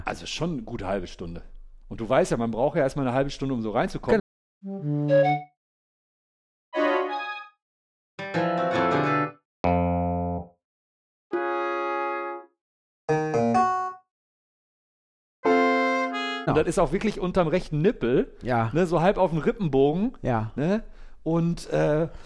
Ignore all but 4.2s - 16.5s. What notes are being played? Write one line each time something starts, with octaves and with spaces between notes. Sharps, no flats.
G3
D3
C#5
F#5
D4 F4 F#4 C#5 D#5 B5
G#5 D#6
G3
E3 F3
C4 F#4
F2 F3 E4 F4 C#5 F#5
B2 D3 G4 G#4
A4 B4 F5
F2
C#4 F4 G#4
D#3
A#2
F#4
C4 F4 A4 C5
G#4